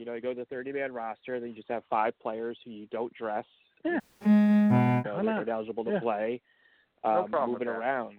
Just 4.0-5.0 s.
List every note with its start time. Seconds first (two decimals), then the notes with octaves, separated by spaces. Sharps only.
4.23 G#3
4.70 B2